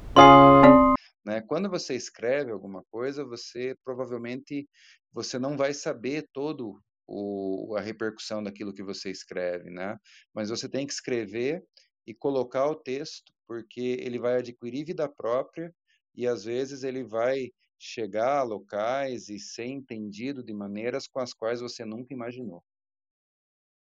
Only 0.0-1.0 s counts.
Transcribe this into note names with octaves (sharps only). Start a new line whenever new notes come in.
C#3 C#4 F4 G#4 C6 D#6 C7
C4 D5